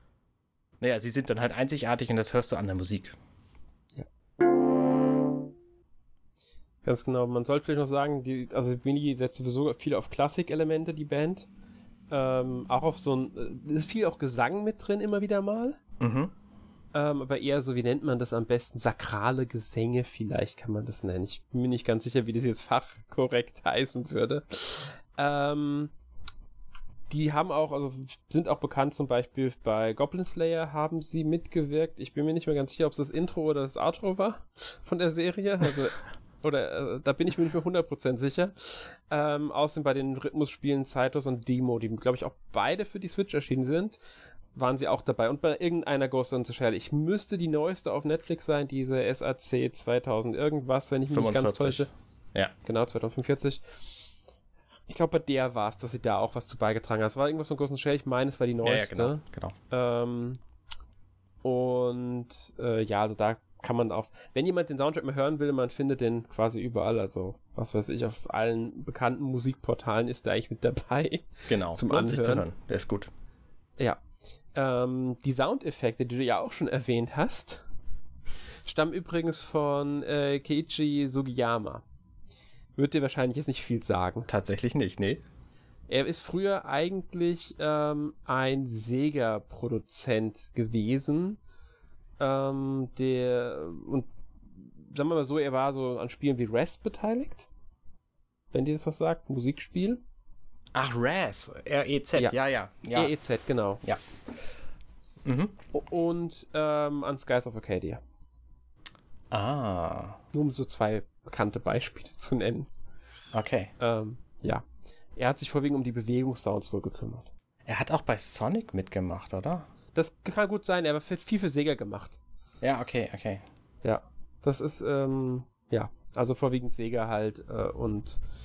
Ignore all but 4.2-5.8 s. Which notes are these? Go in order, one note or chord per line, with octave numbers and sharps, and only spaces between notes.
D2 D3 C4 F4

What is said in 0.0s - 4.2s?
naja, sie sind dann halt einzigartig und das hörst du an der Musik.